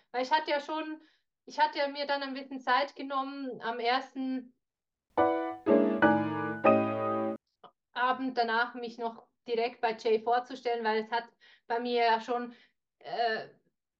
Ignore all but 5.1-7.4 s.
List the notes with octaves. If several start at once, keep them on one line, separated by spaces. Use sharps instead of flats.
E4 B4 D5 F#5
G#3 A#3 C#4 D4 E4 G#4
A2 D#3 A#4 D5 G#5 F#6
A2 C#4 G4 D#5 D#6 D#7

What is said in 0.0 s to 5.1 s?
Weil ich hatte ja schon, ich hatte ja mir dann ein bisschen Zeit genommen, am ersten